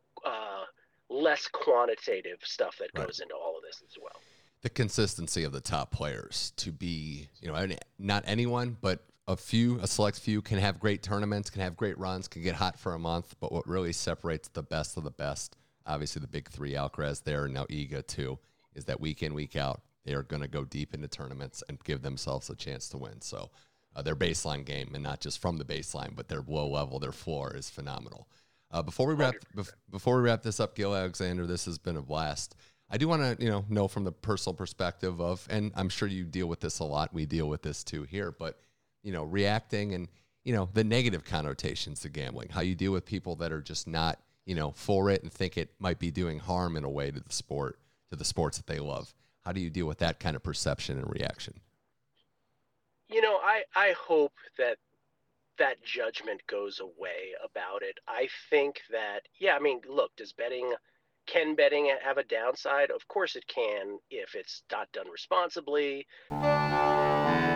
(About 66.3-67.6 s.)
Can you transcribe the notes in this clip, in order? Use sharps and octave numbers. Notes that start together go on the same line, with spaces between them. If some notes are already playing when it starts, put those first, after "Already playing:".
Already playing: D2
D4
D2
D3
E2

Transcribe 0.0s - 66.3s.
uh, less quantitative stuff that Right. goes into all of this as well. the consistency of the top players to be, you know, not anyone, but a few, a select few can have great tournaments, can have great runs, can get hot for a month. But what really separates the best of the best, obviously the big three, Alcaraz there, and now Iga too, is that week in, week out, they are going to go deep into tournaments and give themselves a chance to win. So uh, their baseline game, and not just from the baseline, but their low level, their floor is phenomenal. Uh, before we wrap, bef- before we wrap this up, Gill Alexander, this has been a blast. I do want to, you know, know from the personal perspective of, and I'm sure you deal with this a lot. We deal with this too here, but you know, reacting and you know the negative connotations to gambling. How you deal with people that are just not, you know, for it and think it might be doing harm in a way to the sport, to the sports that they love. How do you deal with that kind of perception and reaction? You know, I, I hope that that judgment goes away about it. I think that, yeah, I mean, look, does betting, can betting have a downside? Of course it can if it's not done responsibly.